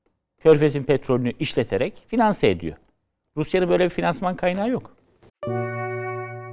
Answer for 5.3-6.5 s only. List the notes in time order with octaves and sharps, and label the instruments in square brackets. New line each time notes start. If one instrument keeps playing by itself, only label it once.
[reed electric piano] A#2 D5 [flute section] F#4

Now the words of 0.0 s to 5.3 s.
Körfez'in petrolünü işleterek finanse ediyor. Rusya'nın böyle bir finansman kaynağı yok.